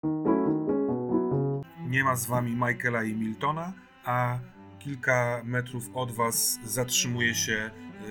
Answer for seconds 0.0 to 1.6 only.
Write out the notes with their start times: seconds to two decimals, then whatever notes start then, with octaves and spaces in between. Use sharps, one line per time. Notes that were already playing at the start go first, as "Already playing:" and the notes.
0.03 D#3
0.25 F#3 A3 C#4 E4
0.46 D#3
0.67 G#3 C#4
0.88 B2
1.09 F#3 B3 E4
1.31 C#3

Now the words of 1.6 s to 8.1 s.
nie ma z wami Michaela i Miltona, a kilka metrów od was zatrzymuje się